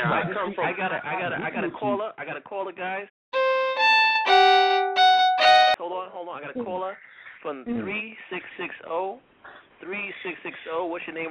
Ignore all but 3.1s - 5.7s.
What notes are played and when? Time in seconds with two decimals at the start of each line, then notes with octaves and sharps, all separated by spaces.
3.33 C5
3.78 A5
4.25 G4 F#5
4.96 F#5
5.38 D#5 F#5